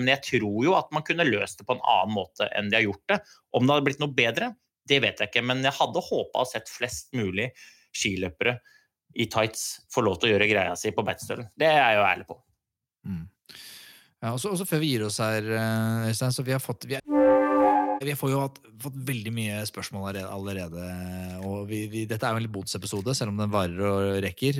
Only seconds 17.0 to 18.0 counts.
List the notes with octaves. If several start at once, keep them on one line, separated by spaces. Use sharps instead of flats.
D4 G4 C5
A5
F#5 G#5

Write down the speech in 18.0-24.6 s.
vi får jo hatt, fått veldig mye spørsmål allerede. og vi, Dette er jo en Bods-episode, selv om den varer og rekker.